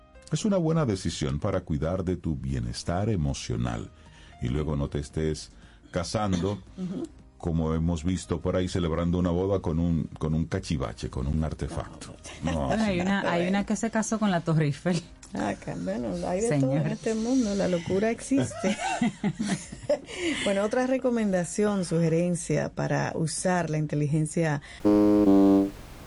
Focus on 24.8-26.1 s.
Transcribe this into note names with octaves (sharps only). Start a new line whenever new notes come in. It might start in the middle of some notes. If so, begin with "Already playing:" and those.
G#2
G2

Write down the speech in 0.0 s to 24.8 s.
es una buena decisión para cuidar de tu bienestar emocional y luego no te estés casando como hemos visto por ahí celebrando una boda con un con un cachivache, con un artefacto. hay, una, hay una que se casó con la Torre Eiffel. Ah, bueno, hay de todo en este mundo, la locura existe. bueno, otra recomendación, sugerencia para usar la inteligencia